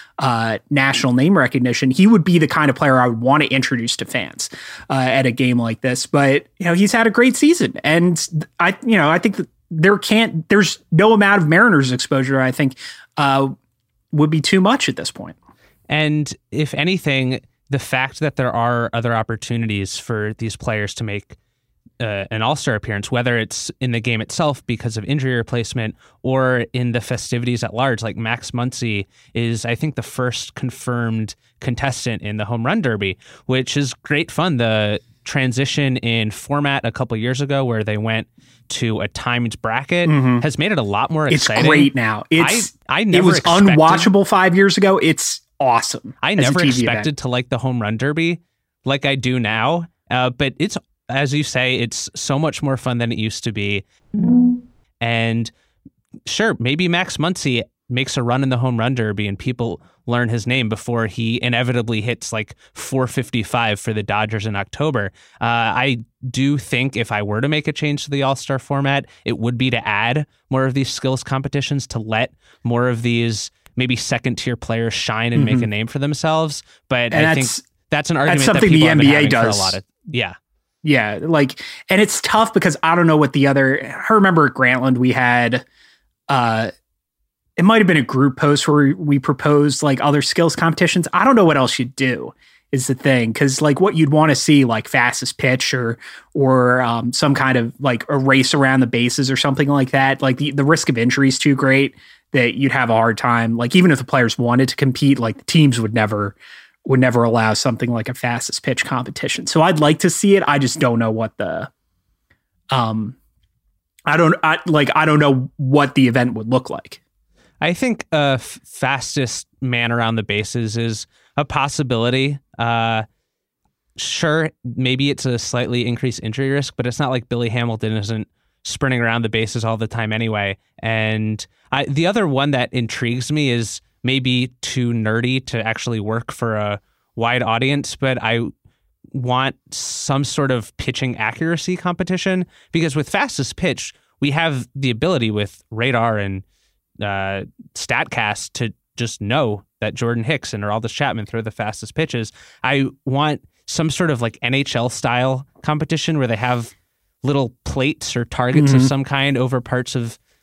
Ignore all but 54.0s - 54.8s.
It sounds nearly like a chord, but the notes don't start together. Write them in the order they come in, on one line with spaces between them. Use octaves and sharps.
G#3 F3 A#3 B3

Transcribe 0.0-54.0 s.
uh, national name recognition. He would be the kind of player I would want to introduce to fans uh, at a game like this. But you know, he's had a great season, and I you know I think that there can't there's no amount of Mariners exposure I think uh, would be too much at this point. And if anything, the fact that there are other opportunities for these players to make uh, an All Star appearance, whether it's in the game itself because of injury replacement or in the festivities at large, like Max Muncy is, I think, the first confirmed contestant in the Home Run Derby, which is great fun. The transition in format a couple years ago where they went to a timed bracket mm-hmm. has made it a lot more exciting. It's great now. It's I, I never it was expected, unwatchable five years ago. It's awesome. I never expected event. to like the home run derby like I do now. Uh, but it's as you say, it's so much more fun than it used to be.